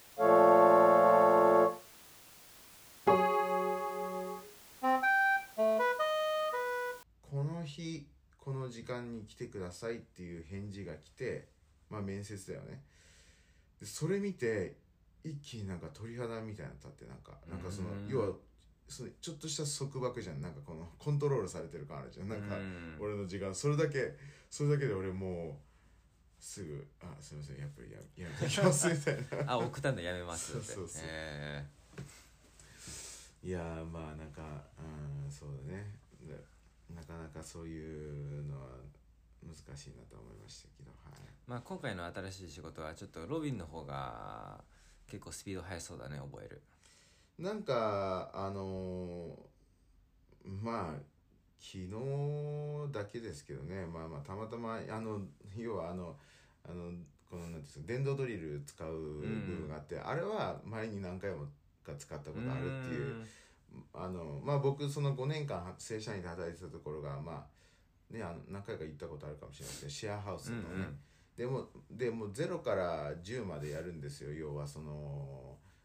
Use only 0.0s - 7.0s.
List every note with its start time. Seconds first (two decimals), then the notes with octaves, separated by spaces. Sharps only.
0.19 A#2 F3 A3 A4 C#5 F5
3.06 F#3 G#4 C#5
4.83 C4
5.03 G5
5.58 A3
5.79 B4
5.99 D#5
6.53 B4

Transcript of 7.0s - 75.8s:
この日この時間に来てくださいっていう返事が来てまあ面接だよね。でそれ見て一気になんか鳥肌みたいなの立ってなんかなんかそのうん。要はそのちょっとした束縛じゃん。なんかこのコントロールされてる感あるじゃん。なんかうん。俺の時間。それだけそれだけで俺もうすぐ「あすいません。やっぱりややめてきます」みたいな。あ送ったんだやめますって。そうそうそう。えいやーまあなんかうんそうだね。でなかなかそういうのは難しいなと思いましたけどはい。ーまあ今回の新しい仕事はちょっとロビンの方が結構スピード速そうだね覚える。なんかあのーまあ昨日だけですけどね。まあまあたまたまあの要はあのあのこのなんていうんですか電動ドリル使う部分があって、あれは前に何回もか使ったことあるっていう。あのまあ僕その5年間正社員で働いてたところがま あねあの何回か行ったことあるかもしれないですけどシェアハウスのね、うんうん。でもでも0から10までやるんですよ。要はその